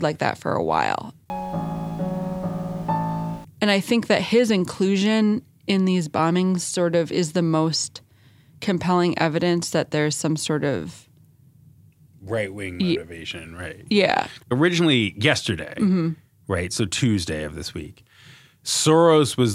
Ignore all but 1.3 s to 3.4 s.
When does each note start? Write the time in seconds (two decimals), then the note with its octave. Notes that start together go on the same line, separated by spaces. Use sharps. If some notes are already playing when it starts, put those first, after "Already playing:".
Already playing: F#3 G#5
1.53 A1
1.99 F#3
2.43 A1
2.88 A1 A5